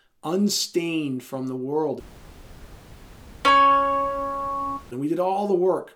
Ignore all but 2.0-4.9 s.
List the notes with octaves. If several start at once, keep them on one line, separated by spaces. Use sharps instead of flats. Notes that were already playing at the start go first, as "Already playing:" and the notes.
C#4 C#5